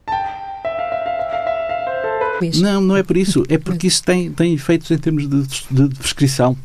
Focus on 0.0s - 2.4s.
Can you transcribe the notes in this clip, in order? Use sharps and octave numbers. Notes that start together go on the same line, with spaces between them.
A5
G5
E5
F5
E5
F5
E5
F5
E5
F5
C5
A4
B4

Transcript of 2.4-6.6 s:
Um mês. Não, não é por isso. É porque isso tem, tem efeitos em termos de, de, de prescrição.